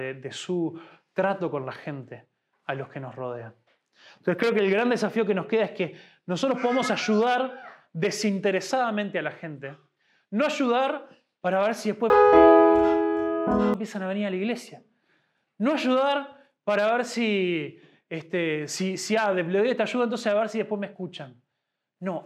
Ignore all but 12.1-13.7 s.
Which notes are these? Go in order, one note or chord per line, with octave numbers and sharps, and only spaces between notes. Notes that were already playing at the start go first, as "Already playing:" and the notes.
Already playing: G#4 B4
E4 G#4
G#3 B3